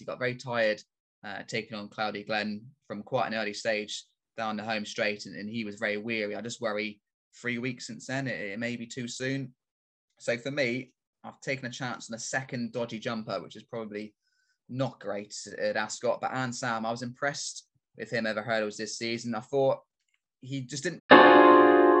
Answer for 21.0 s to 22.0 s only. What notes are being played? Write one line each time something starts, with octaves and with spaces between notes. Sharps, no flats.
D4 F4 F#4 G#4 C5 D5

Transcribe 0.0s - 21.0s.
He got very tired uh, taking on Cloudy Glen from quite an early stage down the home straight, and, and he was very weary. I just worry three weeks since then, it, it may be too soon. So for me, I've taken a chance on a second dodgy jumper, which is probably not great at Ascot. But Annsam, I was impressed with him over hurdles this season. I thought he just didn't